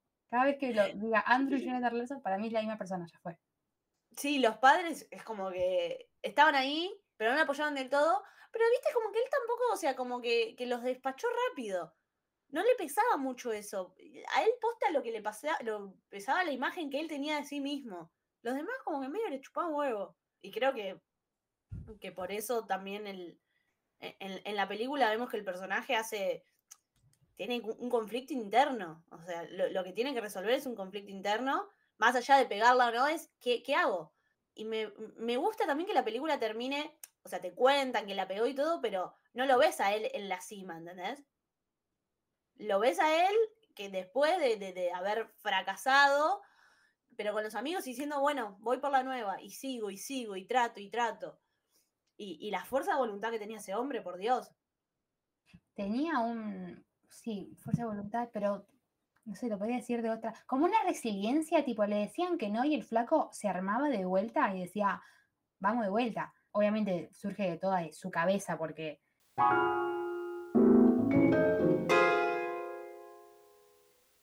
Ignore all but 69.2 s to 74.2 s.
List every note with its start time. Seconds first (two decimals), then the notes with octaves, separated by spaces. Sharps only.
69.38 F#5 G#5 B5 C#6 D#6
69.51 F4 G#4 F6
70.55 A3 B3 E4 F#4 G4 B4
70.98 A1
71.11 F2 E3 C#4 C#7
71.32 A4 D#5 G6
71.59 D#3 F3 C4 F#4
71.89 F4 G#4 B4 C5